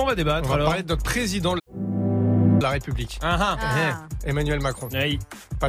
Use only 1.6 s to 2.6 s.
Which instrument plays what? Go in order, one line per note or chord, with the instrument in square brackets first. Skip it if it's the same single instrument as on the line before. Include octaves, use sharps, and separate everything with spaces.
[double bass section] G#2 E3 G3 B3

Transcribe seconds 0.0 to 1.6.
on va débattre On va alors parler de notre président de